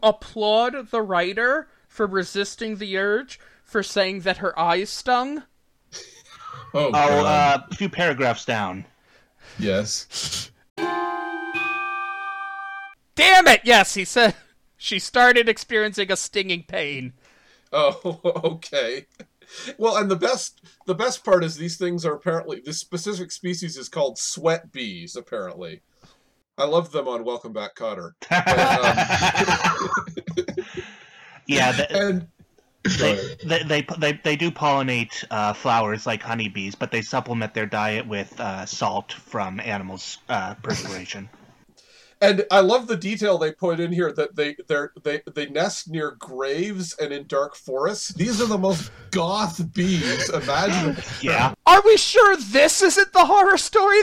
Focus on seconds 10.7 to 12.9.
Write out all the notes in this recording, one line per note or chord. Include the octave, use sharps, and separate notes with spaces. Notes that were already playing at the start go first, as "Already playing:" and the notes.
E4 F4 G#4 G5
D6 D#7